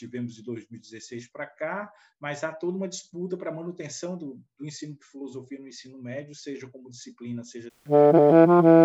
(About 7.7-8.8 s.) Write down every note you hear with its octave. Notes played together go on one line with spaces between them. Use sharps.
D3
E3
D3
E3
F3
E3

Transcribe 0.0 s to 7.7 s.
tivemos de 2016 para cá, mas toda uma disputa para a manutenção do, do, ensino de filosofia no ensino médio, seja como disciplina, seja